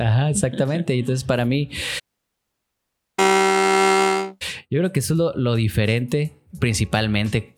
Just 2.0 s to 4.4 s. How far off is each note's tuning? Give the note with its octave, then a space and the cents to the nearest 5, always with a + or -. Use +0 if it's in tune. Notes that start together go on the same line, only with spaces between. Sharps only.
G3 -30